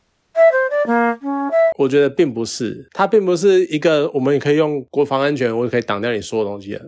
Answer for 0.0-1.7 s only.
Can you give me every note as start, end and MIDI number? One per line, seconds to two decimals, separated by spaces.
0.36 0.49 76
0.52 0.67 72
0.70 0.85 74
0.86 1.10 58
1.22 1.48 61
1.51 1.67 76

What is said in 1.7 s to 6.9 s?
我觉得并不是，它并不是一个我们也可以用国防安全，我也可以挡掉你说的东西的。